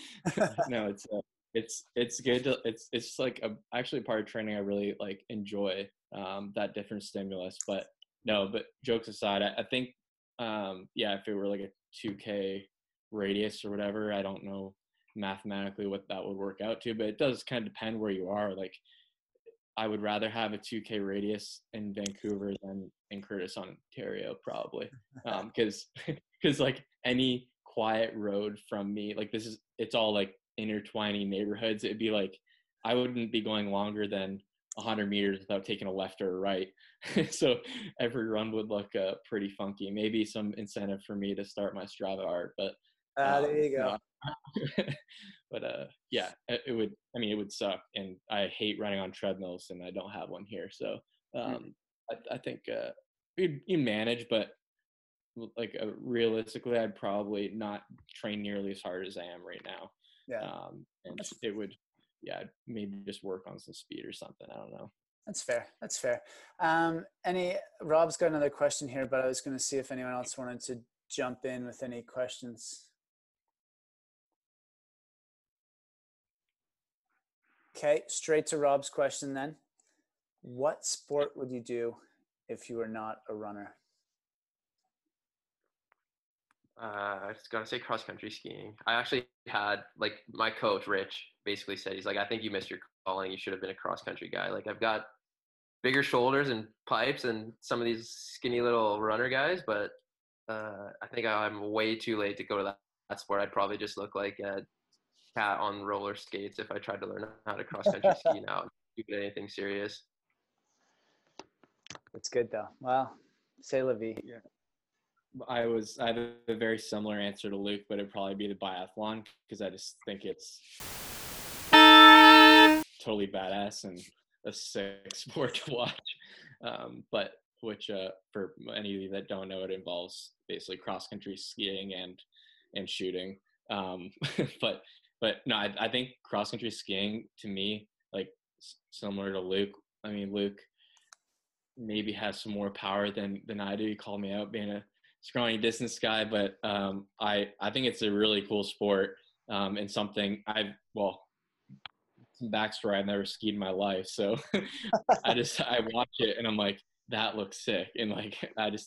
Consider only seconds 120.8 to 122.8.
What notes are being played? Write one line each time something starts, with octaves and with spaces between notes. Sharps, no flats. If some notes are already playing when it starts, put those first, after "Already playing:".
D#4 A4